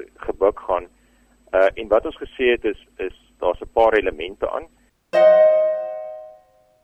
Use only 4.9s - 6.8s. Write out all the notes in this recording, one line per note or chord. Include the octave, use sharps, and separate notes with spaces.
C5 D#5 F#5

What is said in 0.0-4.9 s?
gebuk gaan. Uh en wat ons gesê het is is daar's 'n paar elemente aan.